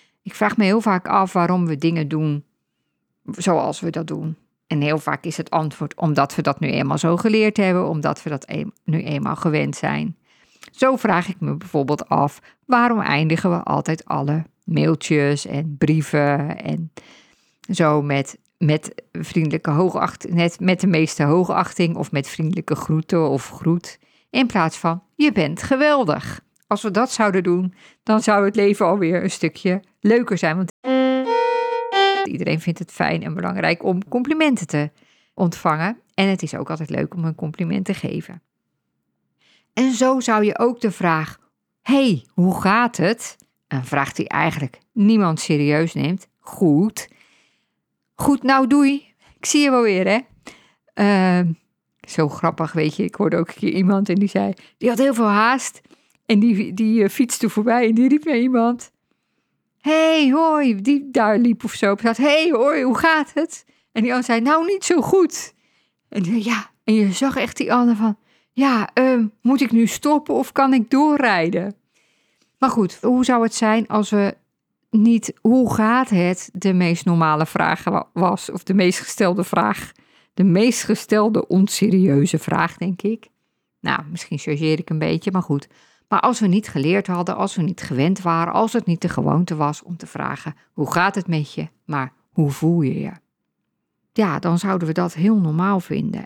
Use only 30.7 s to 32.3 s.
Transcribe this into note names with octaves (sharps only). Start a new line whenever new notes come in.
C4
A#4 B4
G4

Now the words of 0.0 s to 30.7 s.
Ik vraag me heel vaak af waarom we dingen doen zoals we dat doen. En heel vaak is het antwoord omdat we dat nu eenmaal zo geleerd hebben, omdat we dat nu eenmaal gewend zijn. Zo vraag ik me bijvoorbeeld af waarom eindigen we altijd alle mailtjes en brieven en zo met, met vriendelijke hoogachting, net met de meeste hoogachting of met vriendelijke groeten of groet, in plaats van je bent geweldig. Als we dat zouden doen, dan zou het leven alweer een stukje leuker zijn, want